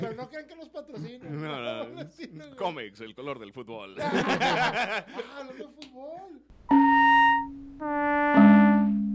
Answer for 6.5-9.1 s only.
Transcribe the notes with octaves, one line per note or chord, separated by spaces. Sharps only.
C#4 A#5
D4
G#3 C#4